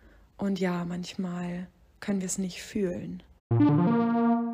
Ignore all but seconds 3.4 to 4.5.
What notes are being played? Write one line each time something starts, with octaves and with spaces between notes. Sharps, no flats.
A#2
D4
D3
F3
A#3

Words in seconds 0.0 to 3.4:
Und ja, manchmal können wir es nicht fühlen,